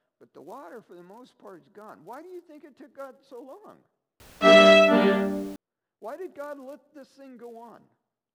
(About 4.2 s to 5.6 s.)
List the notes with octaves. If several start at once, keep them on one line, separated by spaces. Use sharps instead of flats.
G3 A#3 D4 E5
G3 A#3 D4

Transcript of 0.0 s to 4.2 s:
but the water, for the most part, is gone. Why do you think it took God so long?